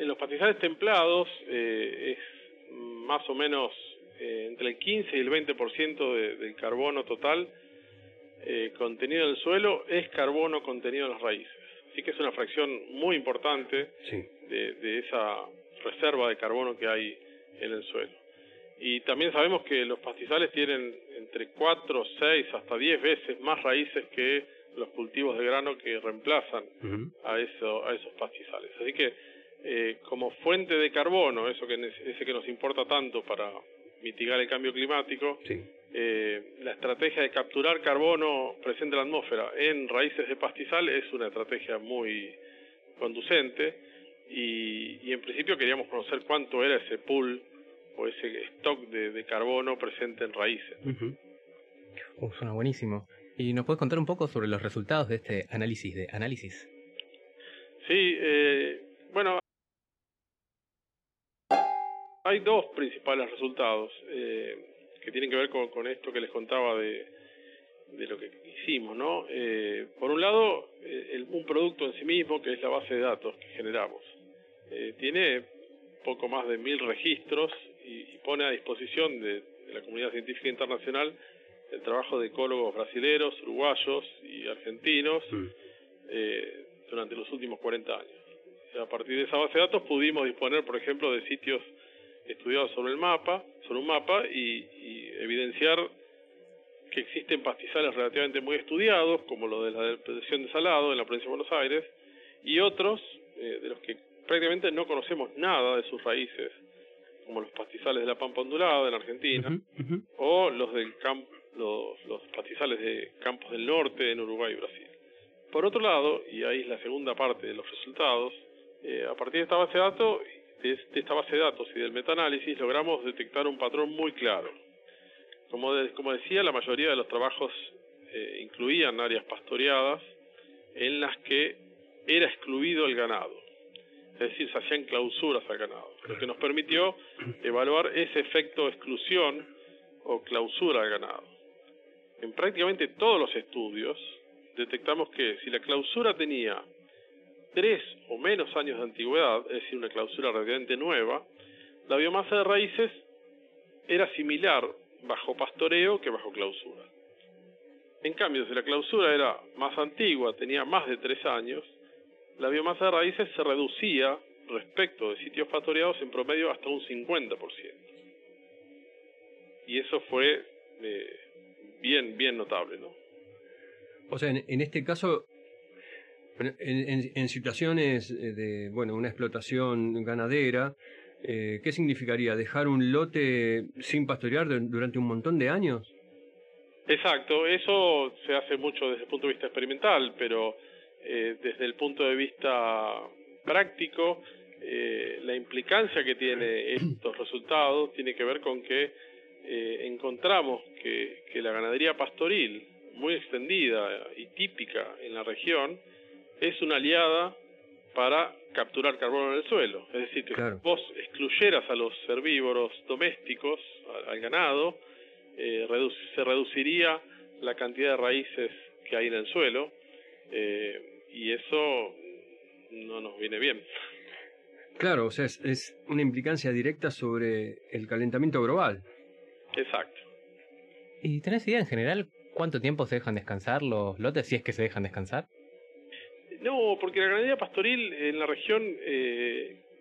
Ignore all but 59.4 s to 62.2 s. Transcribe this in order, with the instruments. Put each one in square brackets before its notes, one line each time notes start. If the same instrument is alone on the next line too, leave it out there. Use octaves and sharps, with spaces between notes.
[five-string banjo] G4 F5 G#5